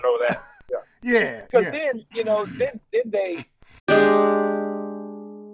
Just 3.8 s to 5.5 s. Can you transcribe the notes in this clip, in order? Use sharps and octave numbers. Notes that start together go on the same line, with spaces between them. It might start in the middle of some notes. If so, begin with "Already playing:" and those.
G#3 D4 G4